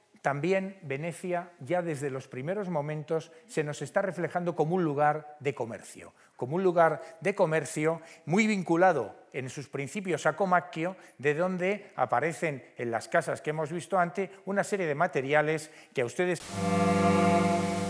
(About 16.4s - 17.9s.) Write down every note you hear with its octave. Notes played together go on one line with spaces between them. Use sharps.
G2 F3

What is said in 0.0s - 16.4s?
también Venecia ya desde los primeros momentos se nos está reflejando como un lugar de comercio, como un lugar de comercio muy vinculado en sus principios a Comacchio, de donde aparecen en las casas que hemos visto antes una serie de materiales que a ustedes